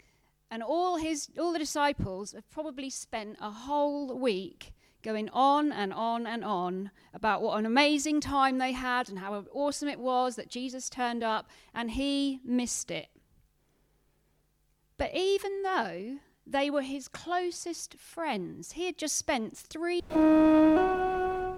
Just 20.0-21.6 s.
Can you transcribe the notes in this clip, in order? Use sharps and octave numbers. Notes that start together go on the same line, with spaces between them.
D#4
F#4